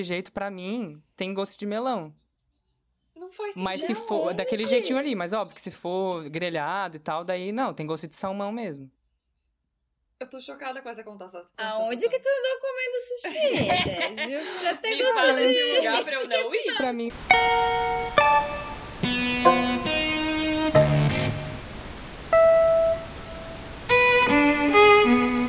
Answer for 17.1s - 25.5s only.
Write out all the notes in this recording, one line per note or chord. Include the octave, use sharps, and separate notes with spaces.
A#4 F#5
D5 A5
B3
F4 C5 F#5
D#4
D2 D#4 A4 A#5
G#2 C4
E5
B4
D4
G#4
B3